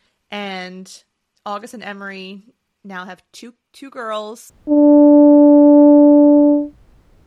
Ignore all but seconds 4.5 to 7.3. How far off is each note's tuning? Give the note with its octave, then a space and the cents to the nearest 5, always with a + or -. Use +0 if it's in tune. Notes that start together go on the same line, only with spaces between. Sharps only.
D4 -10